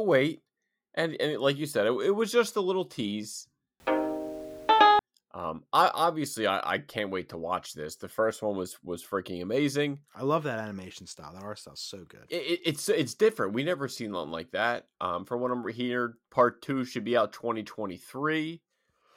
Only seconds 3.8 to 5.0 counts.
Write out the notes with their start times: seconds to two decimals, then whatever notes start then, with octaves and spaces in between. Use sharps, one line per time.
3.87 C3 D#3
4.69 A4
4.80 G#4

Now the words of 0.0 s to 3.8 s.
a wait, and and like you said, it, it was just a little tease.